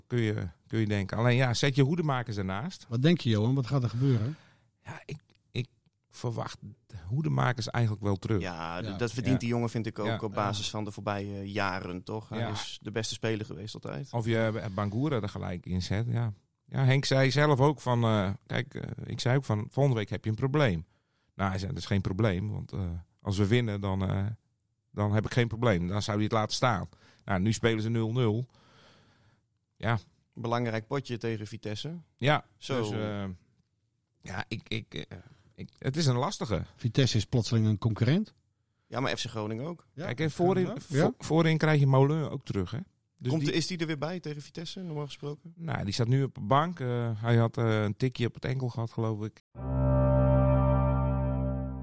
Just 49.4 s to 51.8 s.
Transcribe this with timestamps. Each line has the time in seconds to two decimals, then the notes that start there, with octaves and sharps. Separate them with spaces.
49.58 C2 G3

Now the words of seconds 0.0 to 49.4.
Kun je, kun je denken. Alleen ja, zet je hoedemakers ernaast. Wat denk je, Johan? Wat gaat er gebeuren? Ja, ik verwacht de hoedemakers eigenlijk wel terug. Ja, dat verdient Ja. die jongen vind ik ook Ja. op basis van de voorbije jaren, toch? Hij Ja. is de beste speler geweest altijd. Of je Bangura er gelijk in zet. Ja. ja, Henk zei zelf ook van... eh, kijk, eh, ik zei ook van... Volgende week heb je een probleem. Nou, hij zei, dat is geen probleem. Want eh, als we winnen, dan, eh, dan heb ik geen probleem. Dan zou hij het laten staan. Nou, nu spelen ze 0-0. Ja, Belangrijk potje tegen Vitesse. ja. Zo. Dus, eh, ja, ik, ik, eh, ik, het is een lastige. Vitesse is plotseling een concurrent. Ja, maar FC Groningen ook. Ja, Kijk, en voorin, Ja. voorin krijg je Molen ook terug, hè? Dus Komt, die, Is die er weer bij tegen Vitesse, normaal gesproken? Nou, die staat nu op de bank. Eh, hij had eh, een tikje op het enkel gehad, geloof ik.